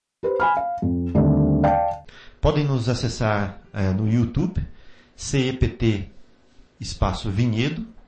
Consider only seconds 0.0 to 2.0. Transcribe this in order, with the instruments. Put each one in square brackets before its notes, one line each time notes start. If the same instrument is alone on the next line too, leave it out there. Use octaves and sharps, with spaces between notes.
[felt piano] G4 B4 C5
G#5 B5 F6
F5
F2
D#2 D3 G3 A3 C4 D4
D5 F5 G5 A5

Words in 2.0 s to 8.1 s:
Podem nos acessar é, no YouTube, CEPT espaço Vinhedo,